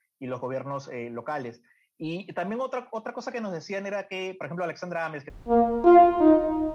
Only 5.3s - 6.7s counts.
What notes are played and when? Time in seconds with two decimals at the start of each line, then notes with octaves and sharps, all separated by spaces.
5.48 A#3
5.84 F4
6.20 D#4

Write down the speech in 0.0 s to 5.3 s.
y los gobiernos eh, locales. Y también otra, otra cosa que nos decían era que, por ejemplo, Alexandra Ames, que